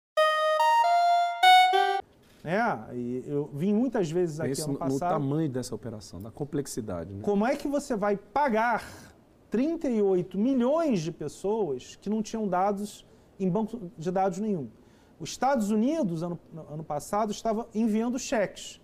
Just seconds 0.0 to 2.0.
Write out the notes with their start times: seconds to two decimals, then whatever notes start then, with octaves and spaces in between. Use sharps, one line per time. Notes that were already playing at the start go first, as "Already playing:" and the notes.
0.17 D#5
0.59 A#5
0.84 F5
1.43 F#5
1.73 G4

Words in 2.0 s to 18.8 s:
É, e eu vim muitas vezes aqui ano passado. no tamanho dessa operação, da complexidade. Né? Como é que você vai pagar 38 milhões de pessoas que não tinham dados em banco de dados nenhum? Os Estados Unidos, ano, ano passado, estava enviando cheques.